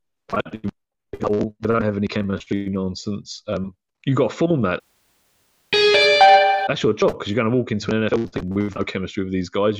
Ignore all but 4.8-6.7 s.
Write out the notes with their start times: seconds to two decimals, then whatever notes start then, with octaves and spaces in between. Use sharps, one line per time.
5.74 G#4
5.94 D5
6.21 G5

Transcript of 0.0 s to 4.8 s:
they don't have any chemistry nonsense. Um, you've got to form that.